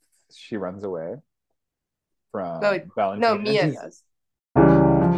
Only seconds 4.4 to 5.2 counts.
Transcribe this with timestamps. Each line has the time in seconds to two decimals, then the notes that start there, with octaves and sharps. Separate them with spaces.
4.55 C#2 C#3 E3 G3
5.01 F3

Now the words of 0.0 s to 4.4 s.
she runs away from No, Valentina. No, Mia does.